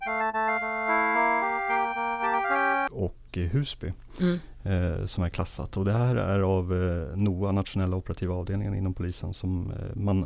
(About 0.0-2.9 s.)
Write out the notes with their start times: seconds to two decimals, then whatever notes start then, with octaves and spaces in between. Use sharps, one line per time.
0.01 G5
0.06 A3 F5
0.20 A5
0.34 A3 A5
0.48 F5
0.61 A3
0.88 E4
1.14 A#3
1.41 G4
1.69 A#3 G5
1.95 A#3
2.22 G4 A5
2.33 G5
2.44 F5
2.50 C#4 G5